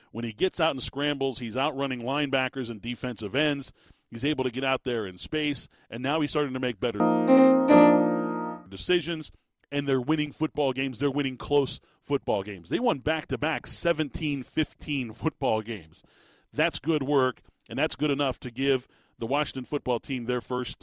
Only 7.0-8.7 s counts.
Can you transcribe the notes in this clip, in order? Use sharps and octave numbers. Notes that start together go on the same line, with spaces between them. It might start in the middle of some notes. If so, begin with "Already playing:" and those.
Already playing: F3 A#3 D#4
C4
F3 A#3 D4 D#4